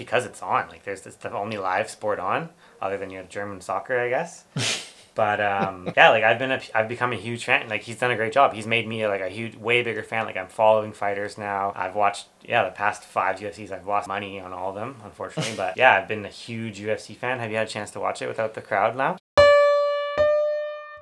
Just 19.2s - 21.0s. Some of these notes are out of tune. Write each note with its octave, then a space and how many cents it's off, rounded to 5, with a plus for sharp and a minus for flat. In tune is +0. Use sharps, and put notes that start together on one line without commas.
D5 -30
D5 +30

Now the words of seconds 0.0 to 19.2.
because it's on. Like there's the only live sport on, other than your German soccer, I guess. But um, yeah, like I've been a, I've become a huge fan. Like he's done a great job. He's made me like a huge, way bigger fan. Like I'm following fighters now. I've watched yeah the past five UFCs. I've lost money on all of them, unfortunately. but yeah, I've been a huge UFC fan. Have you had a chance to watch it without the crowd now?